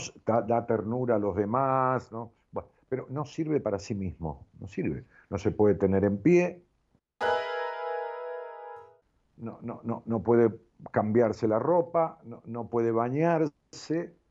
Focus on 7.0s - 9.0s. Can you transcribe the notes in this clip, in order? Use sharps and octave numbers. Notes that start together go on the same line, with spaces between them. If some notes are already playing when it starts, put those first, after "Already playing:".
G#4 A#4 B4 D#5 E5 F#6